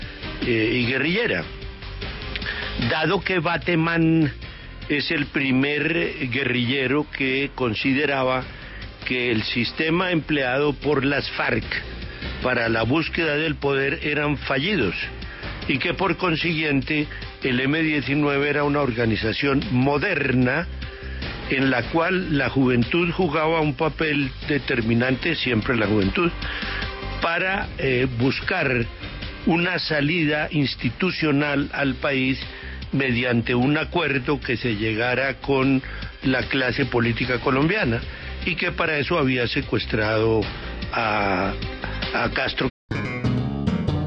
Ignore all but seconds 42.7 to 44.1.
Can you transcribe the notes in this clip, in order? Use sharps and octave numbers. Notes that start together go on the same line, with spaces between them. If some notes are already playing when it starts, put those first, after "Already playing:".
G#2 C#3
B2
B1 B2 D3 G#3
C#2
E2 F#3 A3 A#3
F2 D3 D#3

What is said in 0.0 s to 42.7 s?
eh, y guerrillera. Dado que Bateman es el primer guerrillero que consideraba que el sistema empleado por las FARC para la búsqueda del poder eran fallidos y que por consiguiente el M-19 era una organización moderna en la cual la juventud jugaba un papel determinante, siempre la juventud, para eh, buscar una salida institucional al país mediante un acuerdo que se llegara con la clase política colombiana y que para eso había secuestrado a, Castro